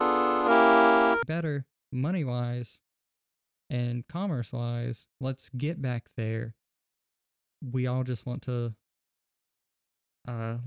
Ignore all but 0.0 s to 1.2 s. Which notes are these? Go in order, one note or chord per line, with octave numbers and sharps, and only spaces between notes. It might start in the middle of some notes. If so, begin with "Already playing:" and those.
Already playing: B3 D4 F4 G#4 A4
A#3 C#4 E4 G4 A#4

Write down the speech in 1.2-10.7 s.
better money wise and commerce wise. Let's get back there. We all just want to uh